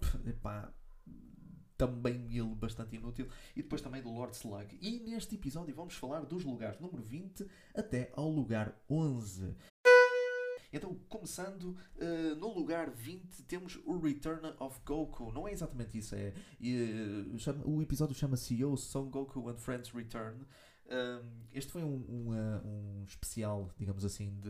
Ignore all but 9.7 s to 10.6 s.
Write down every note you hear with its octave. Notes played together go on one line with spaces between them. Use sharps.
B4